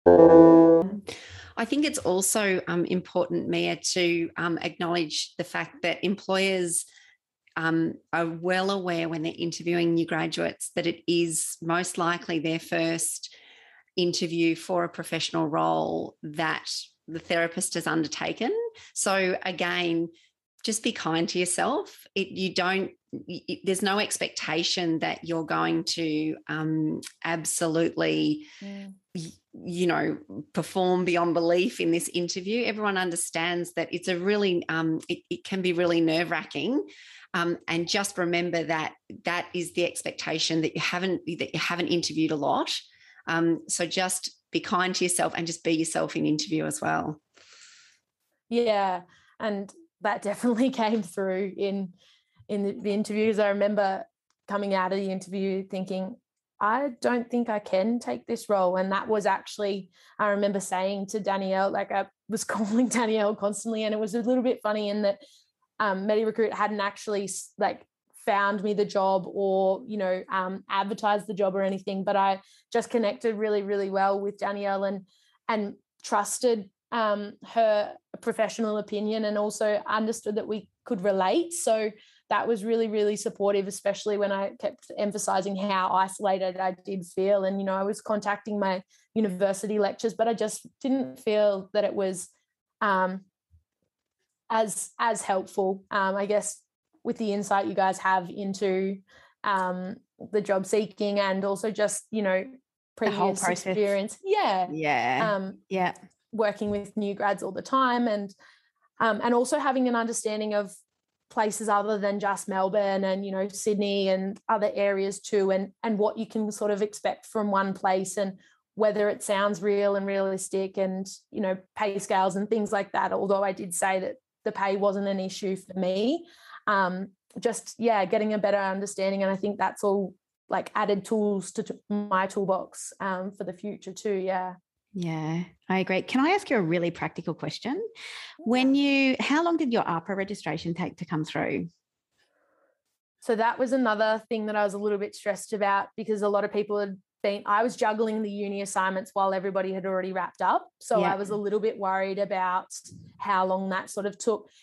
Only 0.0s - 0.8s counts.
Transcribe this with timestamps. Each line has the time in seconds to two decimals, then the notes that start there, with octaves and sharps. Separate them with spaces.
0.06 F2
0.17 E3
0.28 E3